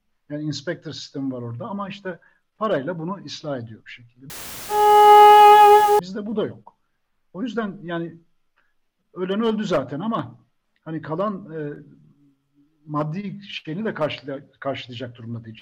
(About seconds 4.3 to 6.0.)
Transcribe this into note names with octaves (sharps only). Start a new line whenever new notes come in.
G#4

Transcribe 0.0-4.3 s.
Yani inspector sistemi var orada ama işte parayla bunu ıslah ediyor bir şekilde.